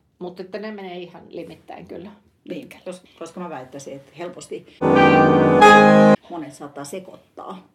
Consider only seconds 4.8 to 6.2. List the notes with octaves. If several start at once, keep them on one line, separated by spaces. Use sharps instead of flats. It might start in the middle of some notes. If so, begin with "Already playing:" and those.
Already playing: F#2 D#3 G#3 B3 D4
G4 G5
D#3 G#3 C4 G#4 G#5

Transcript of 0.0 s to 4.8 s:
mutta että ne menee ihan limittäin kyllä. Niin, koska mä väittäisin, että helposti